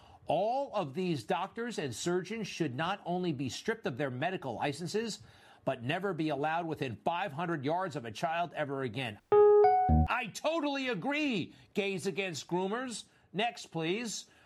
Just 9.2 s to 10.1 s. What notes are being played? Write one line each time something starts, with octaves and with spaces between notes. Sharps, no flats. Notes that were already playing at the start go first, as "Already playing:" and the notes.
G#4
F#5
D#2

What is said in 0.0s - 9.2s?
All of these doctors and surgeons should not only be stripped of their medical licenses, but never be allowed within 500 yards of a child ever again.